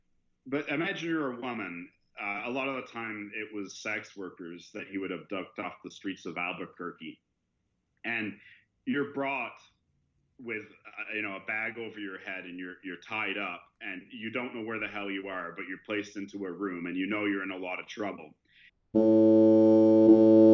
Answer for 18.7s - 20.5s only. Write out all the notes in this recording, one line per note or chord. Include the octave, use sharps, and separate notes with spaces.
A2
A2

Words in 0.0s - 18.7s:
But imagine you're a woman. Uh, a lot of the time, it was sex workers that he would abduct off the streets of Albuquerque. And you're brought with uh, you know a bag over your head and you're you're tied up and you don't know where the hell you are but you're placed into a room and you know you're in a lot of trouble.